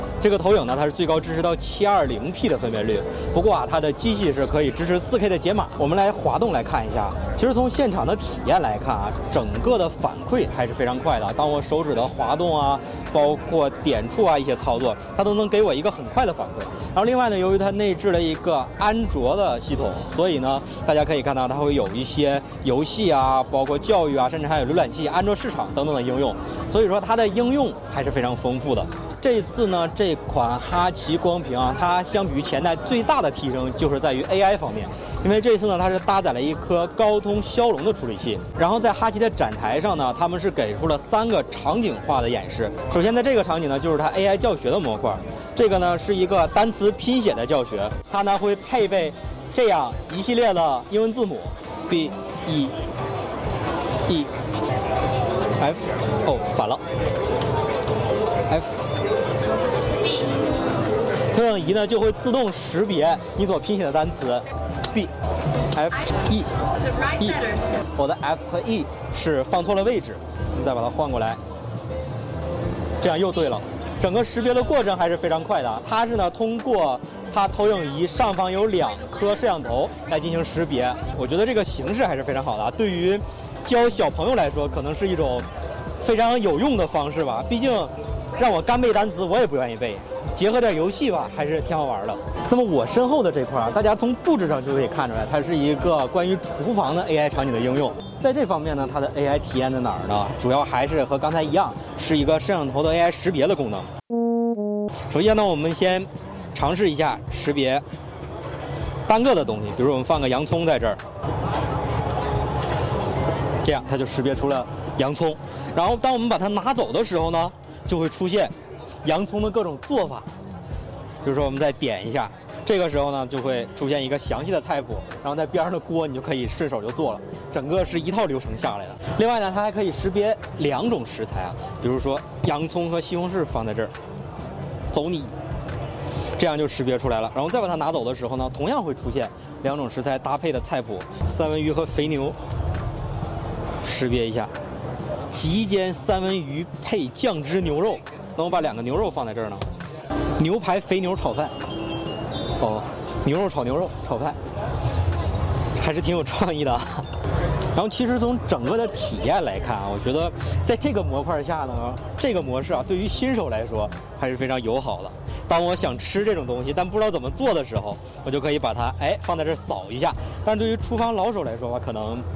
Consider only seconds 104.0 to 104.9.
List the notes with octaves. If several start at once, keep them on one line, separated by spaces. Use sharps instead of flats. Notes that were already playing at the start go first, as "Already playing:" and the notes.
A#3
G#3